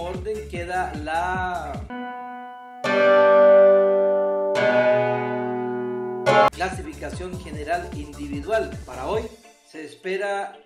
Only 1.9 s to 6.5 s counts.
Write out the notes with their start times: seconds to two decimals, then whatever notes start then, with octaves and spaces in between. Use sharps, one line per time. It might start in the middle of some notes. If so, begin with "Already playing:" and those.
Already playing: B3
2.84 G3 B3 D4
4.55 B2 G#3 B3
6.26 G#3 C#4 F4 A4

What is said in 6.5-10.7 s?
clasificación general individual para hoy. Se espera